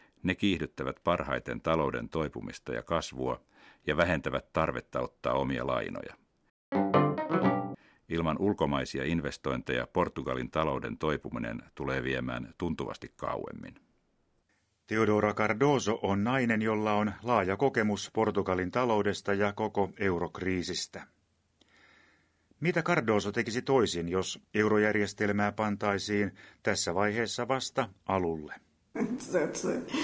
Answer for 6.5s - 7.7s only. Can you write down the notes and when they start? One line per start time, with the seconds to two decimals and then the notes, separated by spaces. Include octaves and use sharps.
6.72 G2 C#4
6.94 G2 D3 C4 F4 D5
7.18 D#4
7.30 D#3 E3 F#3
7.42 B1 G2 C#4 G4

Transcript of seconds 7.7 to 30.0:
Ilman ulkomaisia investointeja Portugalin talouden toipuminen tulee viemään tuntuvasti kauemmin. Teodora Cardoso on nainen, jolla on laaja kokemus Portugalin taloudesta ja koko eurokriisistä. Mitä Cardoso tekisi toisin, jos eurojärjestelmää pantaisiin tässä vaiheessa vasta alulle? That's a,